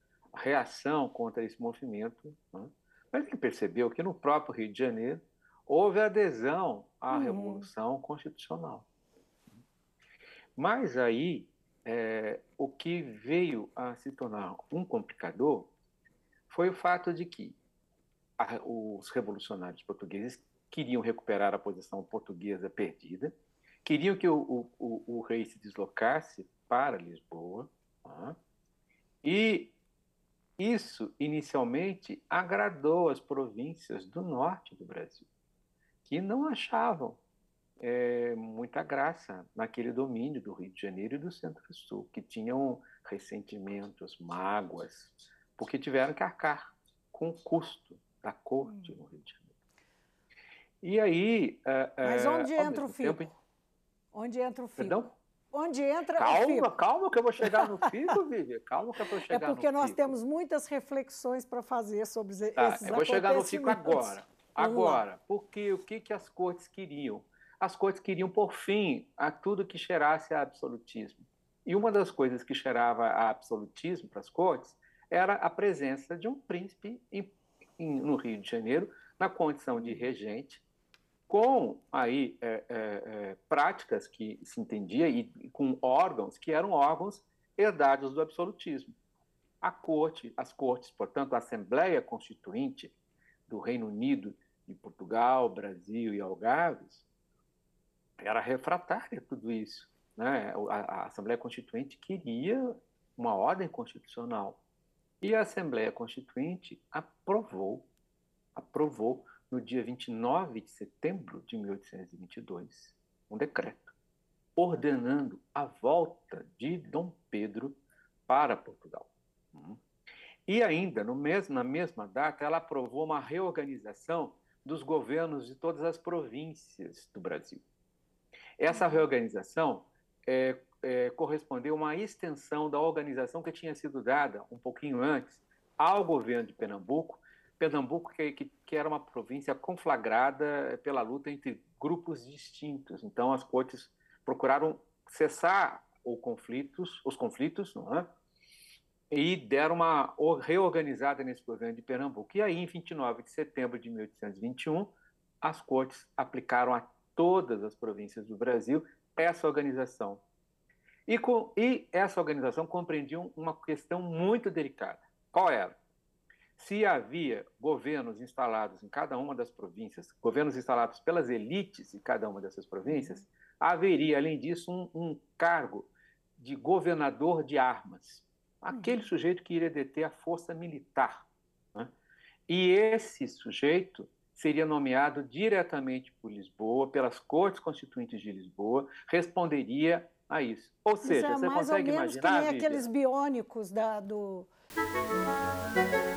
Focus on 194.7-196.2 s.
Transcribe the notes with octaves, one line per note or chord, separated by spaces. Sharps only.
F#2 E4 A4
A3 F#4 B4
F#3 E4 A4
C#4
F#2
A3
F#3 F#4 B4
C#4 A4 C#5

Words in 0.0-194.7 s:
reação contra esse movimento. Né? Mas ele percebeu que no próprio Rio de Janeiro houve adesão à uhum. Revolução Constitucional. Mas aí, é, o que veio a se tornar um complicador foi o fato de que a, os revolucionários portugueses queriam recuperar a posição portuguesa perdida, queriam que o, o, o rei se deslocasse para Lisboa, tá? E isso, inicialmente, agradou as províncias do norte do Brasil, que não achavam é, muita graça naquele domínio do Rio de Janeiro e do Centro-Sul, que tinham ressentimentos, mágoas, porque tiveram que arcar com o custo da corte no Rio de Janeiro. E aí. É, é, Mas onde entra o fico? Tempo... Onde entra o fico? Perdão? Onde entra calma, o fico. Calma, que eu vou chegar no fico, Vivi. Calma que eu vou é chegar no fico. É porque nós temos muitas reflexões para fazer sobre tá, esses Eu vou chegar no fico agora. Agora, porque o que, que as cortes queriam? As cortes queriam por fim a tudo que cheirasse a absolutismo. E uma das coisas que cheirava a absolutismo para as cortes era a presença de um príncipe em, em, no Rio de Janeiro, na condição de regente, com aí é, é, é, práticas que se entendia e com órgãos que eram órgãos herdados do absolutismo. A corte, as cortes, portanto, a Assembleia Constituinte do Reino Unido, de Portugal, Brasil e Algarves, era refratária tudo isso. Né? A, a Assembleia Constituinte queria uma ordem constitucional e a Assembleia Constituinte aprovou, aprovou no dia 29 de setembro de 1822, um decreto ordenando a volta de Dom Pedro para Portugal. E ainda, no mesmo, na mesma data, ela aprovou uma reorganização dos governos de todas as províncias do Brasil. Essa reorganização é, é, correspondeu a uma extensão da organização que tinha sido dada um pouquinho antes ao governo de Pernambuco Pernambuco, que, que, que, era uma província conflagrada pela luta entre grupos distintos. Então, as cortes procuraram cessar conflitos, os conflitos, não é? E deram uma reorganizada nesse governo de Pernambuco. E aí, em 29 de setembro de 1821, as cortes aplicaram a todas as províncias do Brasil essa organização. E, com, e essa organização compreendia uma questão muito delicada. Qual era? se havia governos instalados em cada uma das províncias, governos instalados pelas elites em cada uma dessas províncias, haveria, além disso, um, um cargo de governador de armas, aquele sujeito que iria deter a força militar. Né? E esse sujeito seria nomeado diretamente por Lisboa, pelas cortes constituintes de Lisboa, responderia a isso. Ou seja, isso é você consegue imaginar. Que nem aqueles biônicos da, do,